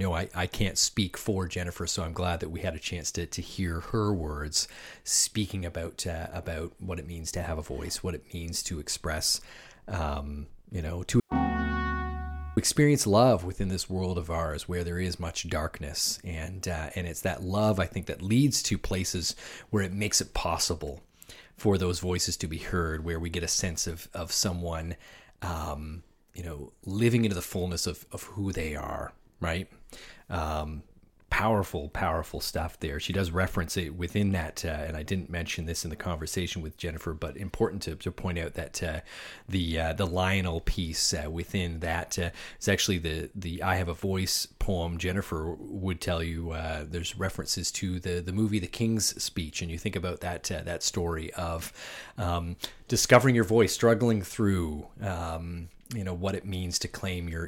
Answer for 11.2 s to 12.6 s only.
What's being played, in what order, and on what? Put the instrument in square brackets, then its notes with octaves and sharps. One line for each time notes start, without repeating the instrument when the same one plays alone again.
[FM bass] D2 [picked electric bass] F3 A3 B3 [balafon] C4 G5 [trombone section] F#4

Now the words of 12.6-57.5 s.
experience love within this world of ours where there is much darkness, and uh, and it's that love I think that leads to places where it makes it possible for those voices to be heard, where we get a sense of of someone. Um, you know, living into the fullness of, of who they are, right? Um, powerful, powerful stuff there. She does reference it within that, uh, and I didn't mention this in the conversation with Jennifer, but important to, to point out that uh, the uh, the Lionel piece uh, within that uh, is actually the the I Have a Voice poem. Jennifer would tell you uh, there's references to the the movie The King's Speech, and you think about that that story of um, discovering your voice, struggling through. Um, you know what it means to claim your